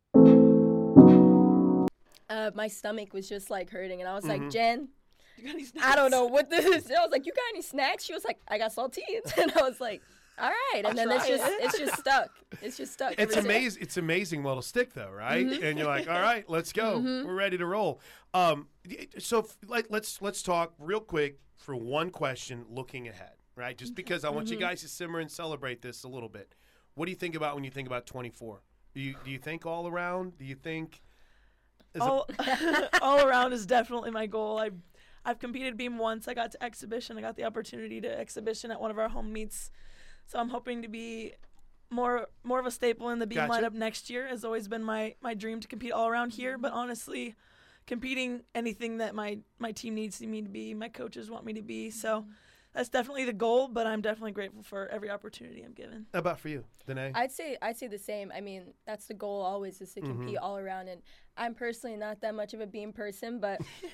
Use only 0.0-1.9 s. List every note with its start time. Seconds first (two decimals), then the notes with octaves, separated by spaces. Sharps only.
0.14 E3 A3 C4
0.96 C#3 F#3 B3 D#4